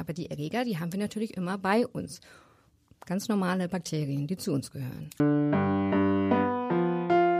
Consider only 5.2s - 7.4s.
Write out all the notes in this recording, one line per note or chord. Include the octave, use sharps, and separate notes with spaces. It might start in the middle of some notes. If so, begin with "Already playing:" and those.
Already playing: D3
G2
G2
B3
F3
F4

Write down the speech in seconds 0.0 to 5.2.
Aber die Erreger, die haben wir natürlich immer bei uns ganz normale Bakterien, die zu uns gehören.